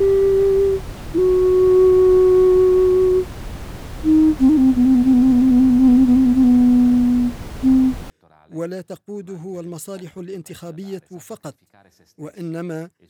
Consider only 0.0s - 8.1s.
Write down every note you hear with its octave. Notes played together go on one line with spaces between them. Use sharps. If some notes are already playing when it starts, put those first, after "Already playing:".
Already playing: G4
E4
F#4
D#4
C4
D#4
C4
B3
C4
B3
C4
B3
C4
B3
C4
B3
C4
B3
C4
B3
C4
B3
C4
B3
C4
B3
C4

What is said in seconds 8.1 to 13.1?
ولا تقوده المصالح الانتخابية فقط وإنما